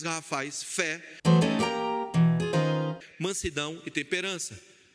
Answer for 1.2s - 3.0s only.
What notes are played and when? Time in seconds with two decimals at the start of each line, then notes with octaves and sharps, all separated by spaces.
1.25 E3 F#3 A3 B3 C5
1.41 A3 C#4 D#4 G4 A4 D#5
1.59 A#3 G4 A#4 G5 A#5
2.14 B2 E3
2.40 F4 G#4
2.53 D#3 C#4 D#4 F4 B4 C5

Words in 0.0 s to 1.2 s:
garrafais, fé,